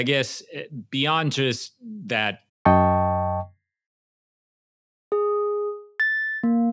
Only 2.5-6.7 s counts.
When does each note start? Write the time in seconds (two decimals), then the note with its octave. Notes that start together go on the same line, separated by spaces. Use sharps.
2.65 F#2 D#5 G5 A5 C#6
5.12 G#4
6.00 A6
6.43 A#3